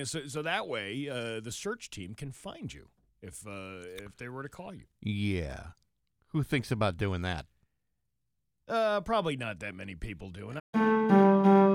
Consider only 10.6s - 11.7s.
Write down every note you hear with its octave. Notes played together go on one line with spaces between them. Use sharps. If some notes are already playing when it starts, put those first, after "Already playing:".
A3
G3
G3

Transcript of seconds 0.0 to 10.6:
So, so that way, uh, the search team can find you if uh, if they were to call you. Yeah. Who thinks about doing that? Uh, probably not that many people doing it.